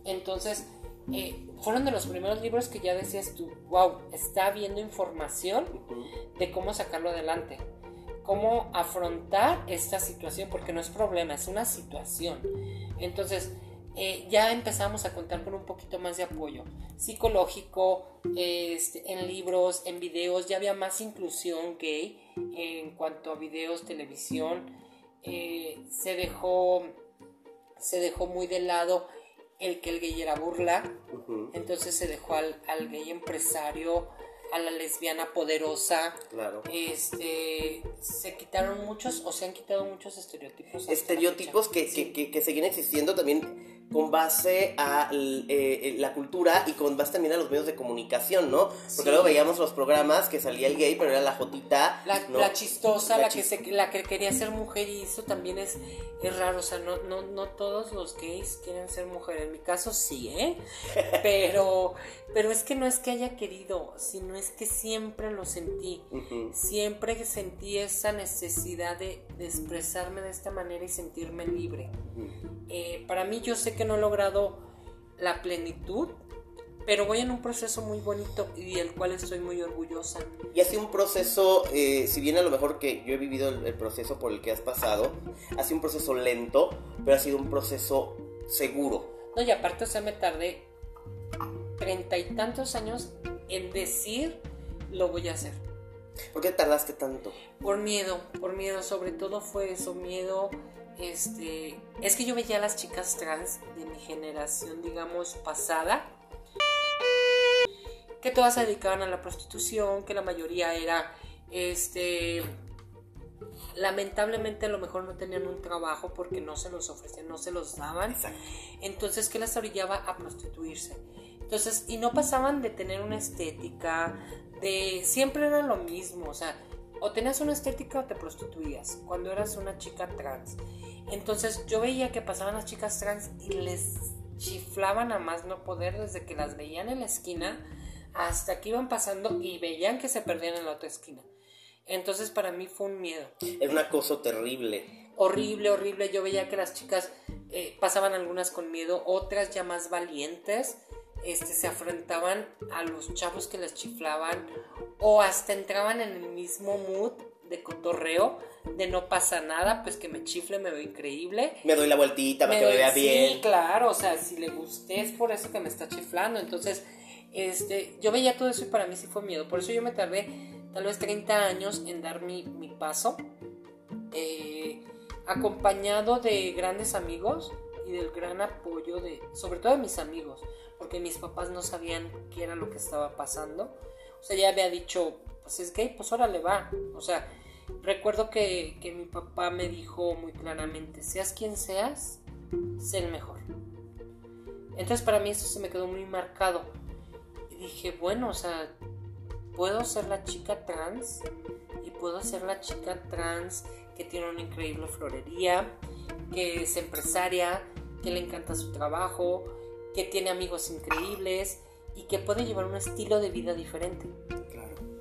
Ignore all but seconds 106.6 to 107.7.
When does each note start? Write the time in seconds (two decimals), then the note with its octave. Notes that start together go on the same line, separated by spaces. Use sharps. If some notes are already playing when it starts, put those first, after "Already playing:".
Already playing: D5
107.01 B4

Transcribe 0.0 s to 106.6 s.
Entonces, eh, fueron de los primeros libros que ya decías tú, wow, está viendo información de cómo sacarlo adelante, cómo afrontar esta situación, porque no es problema, es una situación. Entonces, eh, ya empezamos a contar con un poquito más de apoyo psicológico, este, en libros, en videos, ya había más inclusión gay en cuanto a videos, televisión, eh, se dejó se dejó muy de lado el que el gay era burla, entonces se dejó al, al, gay empresario, a la lesbiana poderosa. Claro. Este, se quitaron muchos, o se han quitado muchos estereotipos. Estereotipos que, que, que, siguen existiendo también con base a eh, eh, la cultura y con base también a los medios de comunicación, ¿no? Porque luego veíamos los programas que salía el gay, pero era la jotita. La, chistosa, la, que se, la que quería ser mujer y eso también es, es raro. O sea, no, no, no todos los gays quieren ser mujer. En mi caso sí, ¿eh? Pero, pero es que no es que haya querido, sino es que siempre lo sentí. Siempre sentí esa necesidad de, expresarme de esta manera y sentirme libre. Eh, para mí yo sé que no he logrado la plenitud, pero voy en un proceso muy bonito y del cual estoy muy orgullosa. Y ha sido un proceso, eh, si bien a lo mejor que yo he vivido el, proceso por el que has pasado, ha sido un proceso lento, pero ha sido un proceso seguro. No, y aparte, o sea, me tardé treinta y tantos años en decir lo voy a hacer. ¿Por qué tardaste tanto? Por miedo, por miedo, sobre todo fue eso, miedo este, es que yo veía a las chicas trans de mi generación, digamos, pasada,